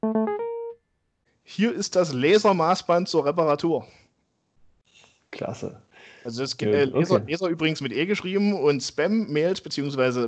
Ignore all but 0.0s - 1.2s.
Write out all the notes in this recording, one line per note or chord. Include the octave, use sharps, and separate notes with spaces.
A3
A3
G#4
A#4